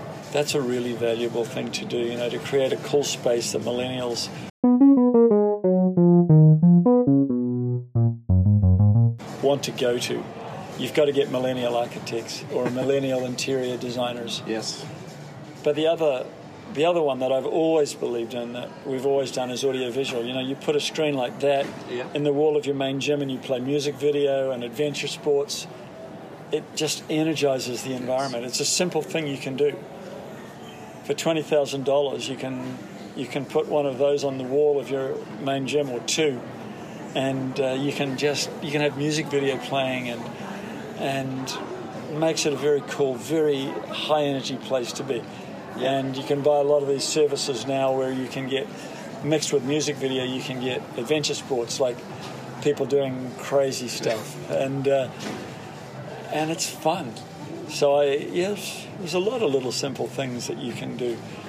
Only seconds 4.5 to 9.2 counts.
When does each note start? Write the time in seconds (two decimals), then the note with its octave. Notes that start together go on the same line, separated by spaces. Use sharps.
4.64 B3
4.81 C#4
4.97 B3
5.14 A#3
5.31 G#3
5.64 F#3
5.97 F3
6.29 D#3
6.63 F3
6.86 B3
7.07 C#3
7.29 B2
7.95 A#2
8.29 F#2
8.45 G#2
8.62 F#2
8.79 G#2
8.95 A#2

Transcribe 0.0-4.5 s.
that's a really valuable thing to do. You know, to create a cool space that millennials